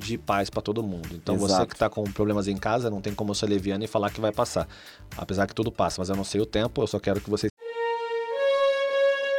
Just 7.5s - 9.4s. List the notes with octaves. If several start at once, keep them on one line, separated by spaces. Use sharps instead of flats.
A#4
C#5
C#5